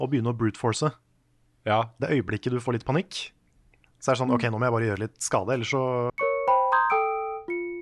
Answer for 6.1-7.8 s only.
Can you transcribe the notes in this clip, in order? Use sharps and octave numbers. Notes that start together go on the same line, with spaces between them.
A#4 C#5 C#6 C#7
C5 G5 B5
A#5 C6 D#6 G6 G#6
A4 G5 D#6 E6 D7
F4 C#7